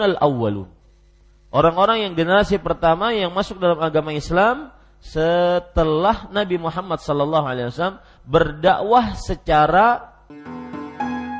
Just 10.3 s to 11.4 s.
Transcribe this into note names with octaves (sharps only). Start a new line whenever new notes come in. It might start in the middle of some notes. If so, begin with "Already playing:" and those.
Already playing: D3
E2
D3
E2 G#5